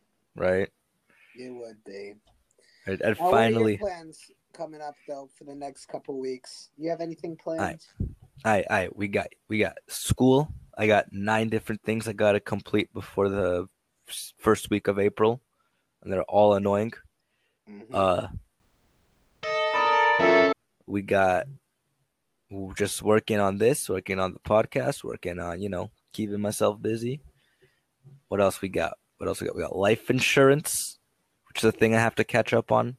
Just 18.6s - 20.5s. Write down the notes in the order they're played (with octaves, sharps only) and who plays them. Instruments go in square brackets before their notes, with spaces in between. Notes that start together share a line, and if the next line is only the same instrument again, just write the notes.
[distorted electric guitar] A4 [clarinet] D#5
[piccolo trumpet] A#4 [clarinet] D5 [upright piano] B5 D#6
[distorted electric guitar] F#2 [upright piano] C#4 F4 A#4 [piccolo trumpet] A4 [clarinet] E5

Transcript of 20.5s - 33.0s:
we got we're just working on this, working on the podcast, working on you know keeping myself busy. What else we got? What else we got? We got life insurance, which is a thing I have to catch up on.